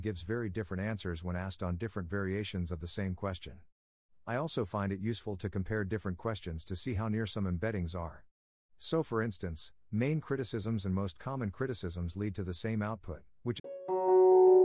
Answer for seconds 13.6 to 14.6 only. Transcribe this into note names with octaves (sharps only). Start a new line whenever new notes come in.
C#5
F#3
F#4
A4
G3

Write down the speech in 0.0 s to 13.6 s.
gives very different answers when asked on different variations of the same question. I also find it useful to compare different questions to see how near some embeddings are. So, for instance, main criticisms and most common criticisms lead to the same output, which